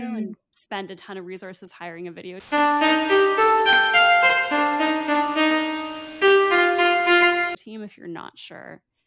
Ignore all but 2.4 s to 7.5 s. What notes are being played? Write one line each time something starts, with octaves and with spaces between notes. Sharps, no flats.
D4
D#4
G4
A4
G5
F5
C5
D4
D#4
D4
D#4
G4
F4
F4
F4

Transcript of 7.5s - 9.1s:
team if you're not sure